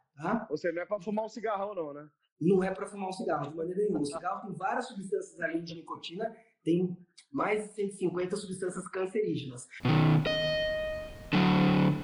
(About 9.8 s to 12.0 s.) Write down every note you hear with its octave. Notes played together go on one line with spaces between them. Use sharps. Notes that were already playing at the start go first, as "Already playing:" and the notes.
B2 D#3
D#5
D3 F#3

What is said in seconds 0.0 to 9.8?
Tá? Ou seja, não é para fumar um cigarrão, não, né? Não é para fumar um cigarro, de maneira nenhuma. O cigarro tem várias substâncias além de nicotina, tem mais de 150 substâncias cancerígenas.